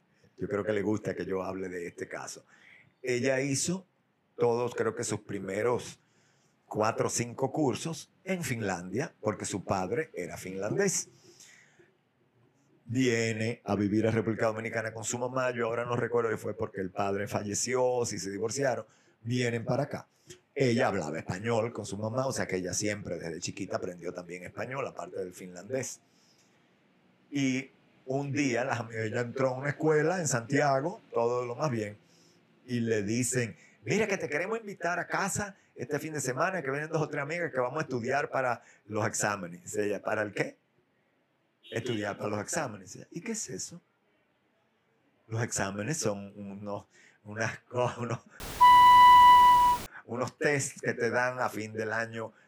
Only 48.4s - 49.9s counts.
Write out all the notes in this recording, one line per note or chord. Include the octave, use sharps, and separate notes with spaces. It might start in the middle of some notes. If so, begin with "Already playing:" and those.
B5